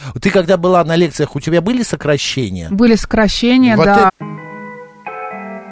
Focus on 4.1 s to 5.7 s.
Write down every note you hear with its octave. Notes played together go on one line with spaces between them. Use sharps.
D#3 G#3
B4
A4 C5 F#5 G#5
G3 A#3 E5